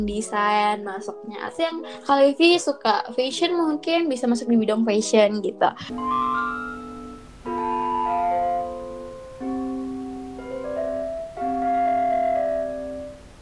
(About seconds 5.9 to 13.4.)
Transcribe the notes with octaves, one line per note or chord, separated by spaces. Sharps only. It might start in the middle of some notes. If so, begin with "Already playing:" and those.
Already playing: B3 D4 A4
C6
D6
E6
F6
E6
B3 F4 A4 B5
A5
B5
B5
A5
F5
F5
C5
C5
C4 G4
B4
C5
D5
E5
C4 G4 F5
F5
F5
E5
F5
E5
E5
D5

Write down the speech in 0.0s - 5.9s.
desain masuknya. Asli yang kalau Evi suka fashion mungkin bisa masuk di bidang fashion gitu.